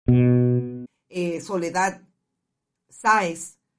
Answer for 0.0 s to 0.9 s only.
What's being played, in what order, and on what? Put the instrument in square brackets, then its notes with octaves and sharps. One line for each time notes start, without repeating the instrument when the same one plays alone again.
[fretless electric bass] B2